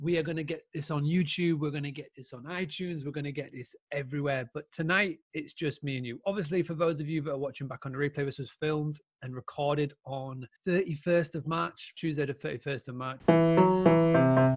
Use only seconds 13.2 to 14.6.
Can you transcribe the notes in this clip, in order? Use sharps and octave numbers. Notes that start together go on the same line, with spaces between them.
E3
F#3
E3
C3
C3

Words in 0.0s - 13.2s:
We are going to get this on YouTube. We're going to get this on iTunes. We're going to get this everywhere. But tonight, it's just me and you. Obviously, for those of you that are watching back on the replay, this was filmed and recorded on 31st of March, Tuesday the 31st of March.